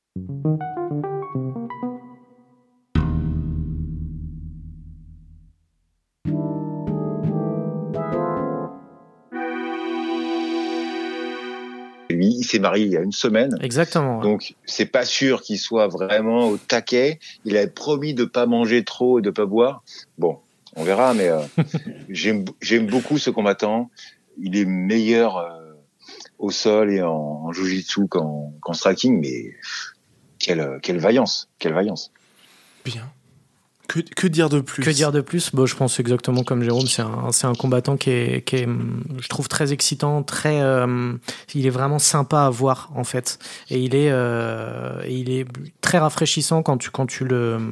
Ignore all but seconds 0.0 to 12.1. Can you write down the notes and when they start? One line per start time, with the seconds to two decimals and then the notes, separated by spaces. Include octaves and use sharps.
0.16 F#2
0.29 C#3
0.45 D#3
0.61 F#5
0.77 F4
0.91 D3
1.04 G4
1.22 C#6
1.35 C3
1.56 A#3
1.70 B5
1.83 B3
2.95 E1 D#2
6.25 D#3 G3 D4 E4
6.87 D#3 G3 A3 G#4
7.23 D#3 E3 G#3 A3 G4
7.94 G#4 B4 E5
8.12 B3 F4 A4 B4 C5
8.37 A#3 C#4
9.31 B3 E4 F#4 G5